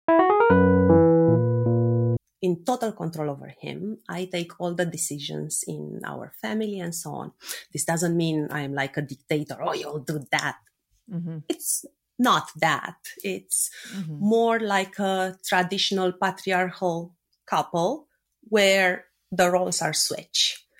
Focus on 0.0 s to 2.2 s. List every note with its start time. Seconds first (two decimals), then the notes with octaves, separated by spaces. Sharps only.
0.08 E4
0.19 F#4
0.30 G#4
0.40 A#4
0.50 F#2 B4
0.89 E3
1.28 A#2
1.66 A#2